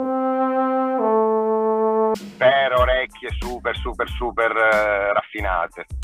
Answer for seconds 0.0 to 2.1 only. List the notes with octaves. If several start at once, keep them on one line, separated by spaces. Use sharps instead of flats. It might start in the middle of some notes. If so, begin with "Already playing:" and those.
Already playing: C4
A3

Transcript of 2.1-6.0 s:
per orecchie super, super, super uh, raffinate.